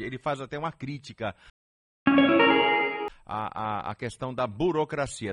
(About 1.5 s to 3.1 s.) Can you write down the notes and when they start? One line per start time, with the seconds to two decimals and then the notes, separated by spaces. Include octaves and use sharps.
2.07 C#4
2.18 C#5
2.29 E4
2.39 A#4
2.50 G#4